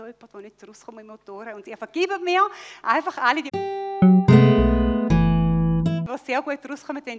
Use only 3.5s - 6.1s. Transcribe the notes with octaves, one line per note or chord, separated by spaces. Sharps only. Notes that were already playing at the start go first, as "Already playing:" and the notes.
G4
F#3
C3 G#3 A3 B3
B1
F#1 E3
E4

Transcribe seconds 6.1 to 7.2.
die sehr gut rauskommen, denn